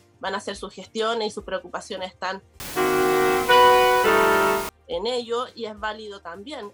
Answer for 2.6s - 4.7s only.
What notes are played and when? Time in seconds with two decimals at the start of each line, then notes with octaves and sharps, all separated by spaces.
2.76 D#3 A#3 C4 F#4
3.48 F#4 B4
4.04 G3 A3 D#4 F4 A4